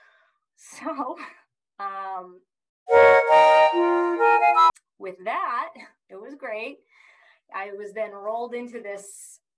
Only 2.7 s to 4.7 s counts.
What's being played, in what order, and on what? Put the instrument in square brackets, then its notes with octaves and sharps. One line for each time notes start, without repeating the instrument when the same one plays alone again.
[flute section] A#4 C#5 D#5 F#5
D#5 G5 A#5
F4
A#4 G#5
F5 G#5
B5 E6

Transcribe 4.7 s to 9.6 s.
with that it was great I was then rolled into this